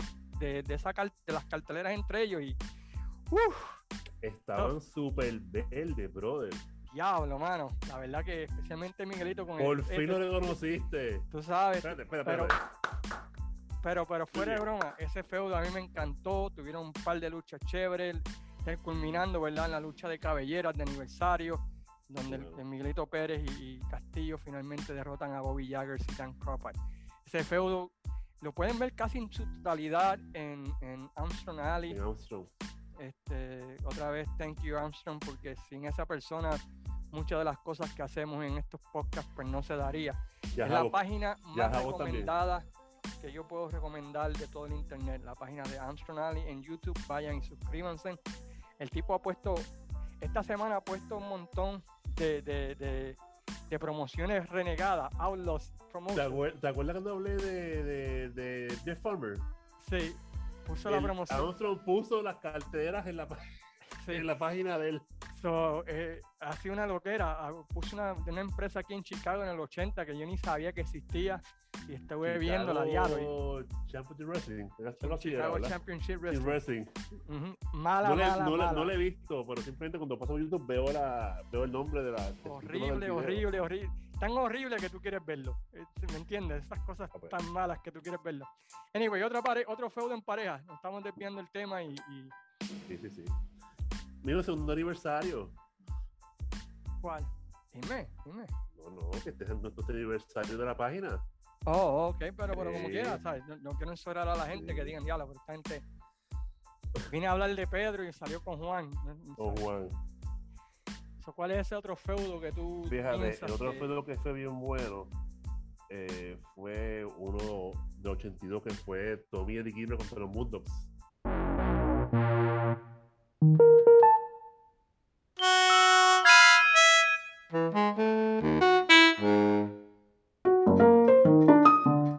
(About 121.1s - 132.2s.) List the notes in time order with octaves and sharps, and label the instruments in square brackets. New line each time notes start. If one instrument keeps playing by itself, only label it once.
[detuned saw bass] F#1
B1
A#2
[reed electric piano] D#3
A#4
A#4
A5
[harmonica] F#4 [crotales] G7
[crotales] E6
[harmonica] F5 B5 [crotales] G#6 D#7
[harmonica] E5
[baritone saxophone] E3
G#3
A3
D#2
F#4
E4
G#2
[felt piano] F#4
F#1
A#3
C5
D#3
D4
D#6
D3